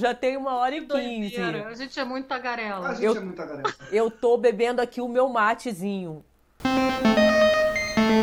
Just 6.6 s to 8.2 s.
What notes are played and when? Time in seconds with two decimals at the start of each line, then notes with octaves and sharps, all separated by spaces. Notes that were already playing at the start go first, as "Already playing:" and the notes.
6.65 C4
7.05 A3
7.17 D#5
7.76 C7
7.97 A3